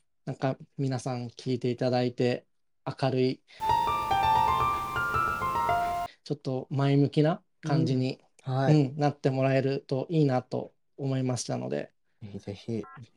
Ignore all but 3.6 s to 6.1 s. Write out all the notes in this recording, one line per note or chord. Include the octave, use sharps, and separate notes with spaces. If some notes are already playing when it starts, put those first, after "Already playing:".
Already playing: A5
A#5
D6
G5
A5
A#5
C6
D6
F6
E6
E6
C6
A#5
F5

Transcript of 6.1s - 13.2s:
ちょっと前向きな感じに、はい。うん、なってもらえるといいなと思いましたので、ぜひぜひ。